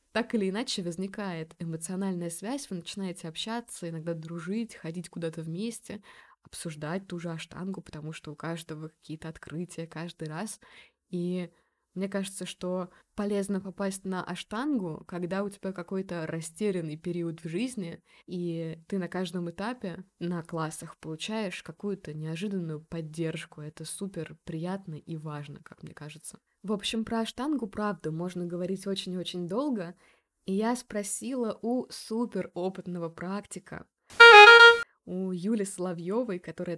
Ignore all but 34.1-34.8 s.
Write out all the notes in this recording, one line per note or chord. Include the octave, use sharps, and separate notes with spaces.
A#4
G#4
A#4
A#4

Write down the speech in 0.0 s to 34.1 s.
так или иначе возникает эмоциональная связь, вы начинаете общаться, иногда дружить, ходить куда-то вместе, обсуждать ту же аштангу, потому что у каждого какие-то открытия каждый раз. И мне кажется, что полезно попасть на аштангу, когда у тебя какой-то растерянный период в жизни, и ты на каждом этапе на классах получаешь какую-то неожиданную поддержку. Это супер приятно и важно, как мне кажется. В общем, про аштангу, правда, можно говорить очень-очень долго, и я спросила у супер опытного практика,